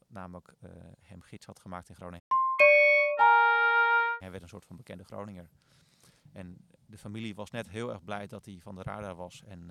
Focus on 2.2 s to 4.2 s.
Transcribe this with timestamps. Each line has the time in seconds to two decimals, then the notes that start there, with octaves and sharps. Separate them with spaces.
2.31 C6
2.60 D5 C#6 D#7
3.19 A#4 G#5 A#5